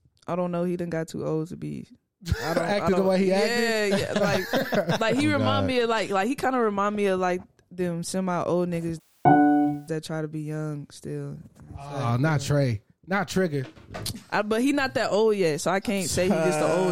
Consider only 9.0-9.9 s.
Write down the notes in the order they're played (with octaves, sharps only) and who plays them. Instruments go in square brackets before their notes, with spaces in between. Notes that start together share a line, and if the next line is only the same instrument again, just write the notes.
[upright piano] D3 F#5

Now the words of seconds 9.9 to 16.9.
that try to be young still. Oh, not Trey. Not Trigga. I, but he not that old yet, so I can't say he just the old